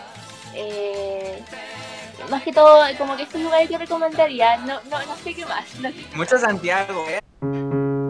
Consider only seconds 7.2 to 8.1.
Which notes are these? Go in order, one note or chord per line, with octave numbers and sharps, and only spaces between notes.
C#3
C#3